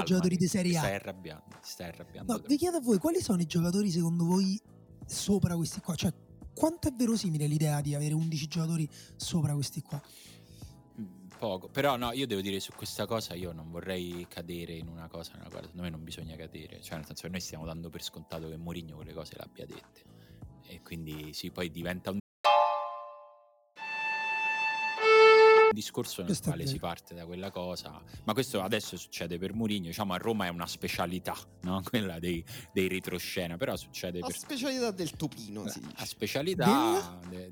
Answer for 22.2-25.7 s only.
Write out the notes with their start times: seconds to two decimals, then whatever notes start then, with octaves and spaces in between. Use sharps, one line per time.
22.44 D5 F5 G#5 A5 C6 D6
23.81 A5
25.00 A4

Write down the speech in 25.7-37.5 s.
discorso nel quale si parte da quella cosa. Ma questo adesso succede per Mourinho, diciamo a Roma è una specialità, no? quella dei, dei retroscena, però succede la per... specialità del topino, sì. La specialità del...